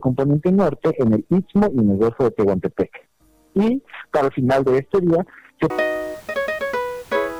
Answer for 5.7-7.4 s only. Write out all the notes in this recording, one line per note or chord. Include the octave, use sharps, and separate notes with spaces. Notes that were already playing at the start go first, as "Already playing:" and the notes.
Already playing: D#4 F#4 B4
D#5
D#5
C#5
D#5
C#5
B4
E4 G#4 B4 C#5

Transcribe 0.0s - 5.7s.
componente norte en el Istmo y en el Golfo de Tehuantepec. Y para el final de este día, se